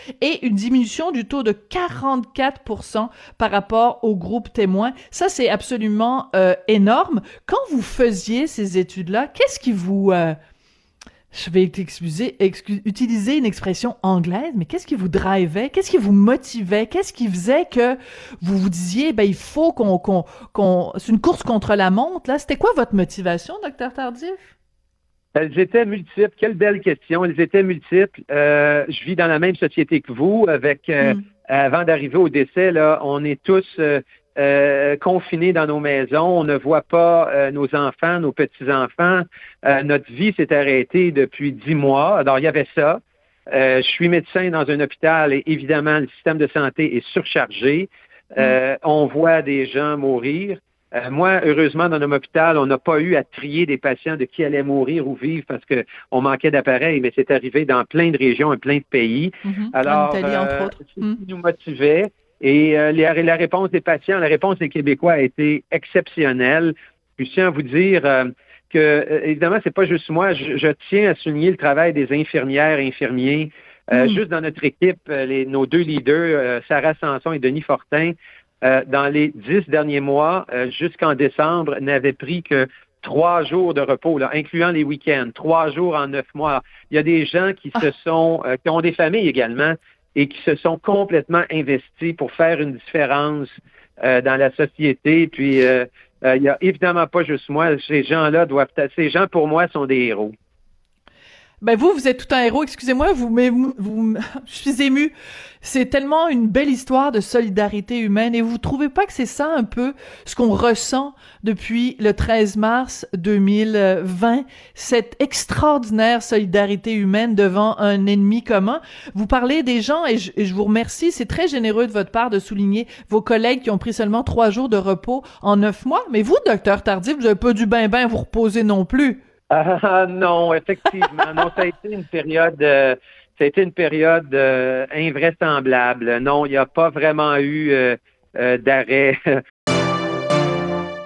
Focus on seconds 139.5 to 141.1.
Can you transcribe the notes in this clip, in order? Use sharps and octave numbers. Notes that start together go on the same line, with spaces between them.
F2 C3 E3 D5
F2 D3 F3 D5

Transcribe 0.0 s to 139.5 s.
et une diminution du taux de 44% par rapport au groupe témoin. Ça, c'est absolument euh, énorme. Quand vous faisiez ces études-là, qu'est-ce qui vous... Euh, je vais excuser, utiliser une expression anglaise, mais qu'est-ce qui vous drivait? Qu'est-ce qui vous motivait? Qu'est-ce qui faisait que vous vous disiez, ben, il faut qu'on, qu'on, qu'on, c'est une course contre la montre, là? C'était quoi votre motivation, docteur Tardif? Elles étaient multiples. Quelle belle question. Elles étaient multiples. Euh, je vis dans la même société que vous, avec, euh, hmm. avant d'arriver au décès, là, on est tous, euh, euh, confinés dans nos maisons, on ne voit pas euh, nos enfants, nos petits-enfants. Euh, notre vie s'est arrêtée depuis dix mois. Alors, il y avait ça. je suis médecin dans un hôpital et évidemment, le système de santé est surchargé. Mm. On voit des gens mourir. moi, heureusement, dans notre hôpital, on n'a pas eu à trier des patients de qui allaient mourir ou vivre parce qu'on manquait d'appareils, mais c'est arrivé dans plein de régions et plein de pays. Mm-hmm. Alors, en Italie, entre autres. ce qui mm. nous motivait, et euh, la, réponse des patients, la réponse des Québécois a été exceptionnelle. Je tiens à vous dire euh, que, euh, évidemment, c'est pas juste moi. Je, tiens à souligner le travail des infirmières, infirmiers. Mm. Juste dans notre équipe, les, nos deux leaders, Sarah Sanson et Denis Fortin, dans les dix derniers mois, jusqu'en décembre, n'avaient pris que trois jours de repos, là, incluant les week-ends, trois jours en neuf mois. Il y a des gens qui se ah. sont, qui ont des familles également, et qui se sont complètement investis pour faire une différence euh, dans la société. Puis, euh, euh, il n'y a évidemment pas juste moi. Ces gens-là doivent, ces gens pour moi sont des héros. Ben vous, vous êtes tout un héros. Excusez-moi, vous, vous, je suis ému. C'est tellement une belle histoire de solidarité humaine. Et vous trouvez pas que c'est ça un peu ce qu'on ressent depuis le 13 mars 2020, cette extraordinaire solidarité humaine devant un ennemi commun? Vous parlez des gens et je, vous remercie. C'est très généreux de votre part de souligner vos collègues qui ont pris seulement trois jours de repos en neuf mois. Mais vous, docteur Tardif, vous n'avez pas dû ben ben vous reposer non plus. Ah, non, effectivement. non, ça a été une période, euh, ça a été une période euh, invraisemblable. Non, il n'y a pas vraiment eu euh, d'arrêt.